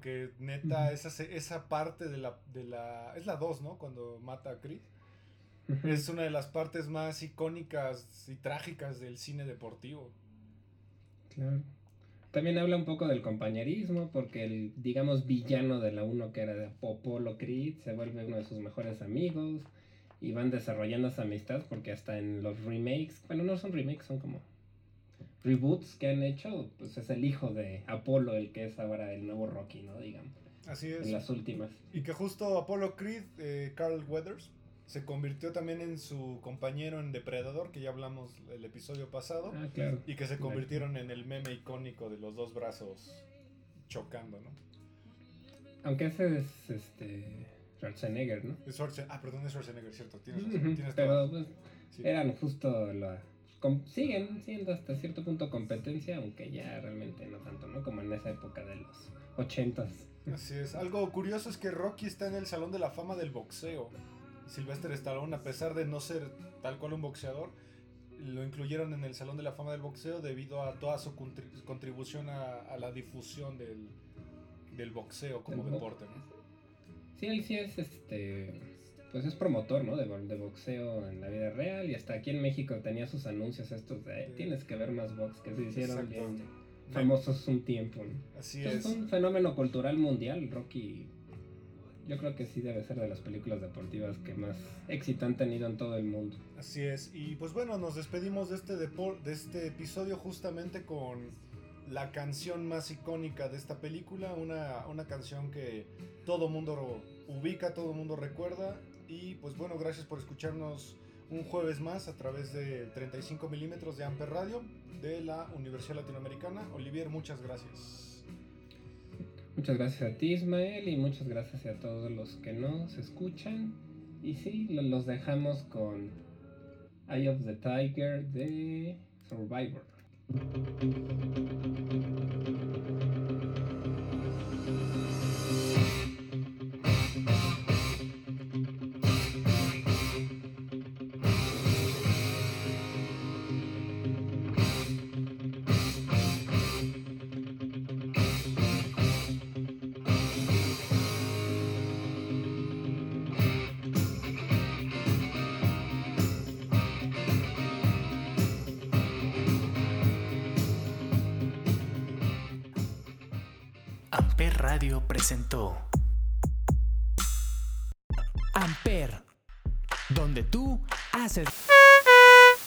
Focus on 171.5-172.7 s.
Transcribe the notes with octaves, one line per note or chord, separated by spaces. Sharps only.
C#5
B4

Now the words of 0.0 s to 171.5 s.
que neta, esa, esa parte de la, de la... Es la 2, ¿no? Cuando mata a Creed. Es una de las partes más icónicas y trágicas del cine deportivo. Claro. También habla un poco del compañerismo, porque el, digamos, villano de la 1 que era de Popolo Creed se vuelve uno de sus mejores amigos y van desarrollando esa amistad porque hasta en los remakes, bueno, no son remakes, son como reboots que han hecho, pues es el hijo de Apolo el que es ahora el nuevo Rocky, ¿no? Digamos. Así es. En las últimas. Y que justo Apollo Creed, eh, Carl Weathers, se convirtió también en su compañero en Depredador, que ya hablamos el episodio pasado. Ah, claro. Y que se convirtieron en el meme icónico de los dos brazos chocando, ¿no? Aunque ese es este Schwarzenegger, ¿no? ah, perdón, es Schwarzenegger, cierto. Tienes. Pero pues, eran justo la siguen siendo hasta cierto punto competencia, aunque ya realmente no tanto, ¿no? Como en esa época de los ochentas. Así es. Algo curioso es que Rocky está en el Salón de la Fama del Boxeo. Sylvester Stallone, a pesar de no ser tal cual un boxeador, lo incluyeron en el Salón de la Fama del Boxeo debido a toda su contribución a, la difusión del, del boxeo como deporte, ¿no? Sí, él sí es este pues es promotor, ¿no? De, de, boxeo en la vida real y hasta aquí en México tenía sus anuncios estos de tienes que ver más box que se hicieron bien famosos un tiempo. Así es. Es un fenómeno cultural mundial, Rocky. Yo creo que sí debe ser de las películas deportivas que más éxito han tenido en todo el mundo. Así es. Y pues bueno, nos despedimos de este, de este episodio justamente con la canción más icónica de esta película, una, una canción que todo mundo ubica, todo mundo recuerda y pues bueno, gracias por escucharnos un jueves más a través de 35 milímetros de Amper Radio de la Universidad Latinoamericana. Olivier, muchas gracias. Muchas gracias a ti, Ismael, y muchas gracias a todos los que nos escuchan. Y sí, los dejamos con Eye of the Tiger de Survivor. Haces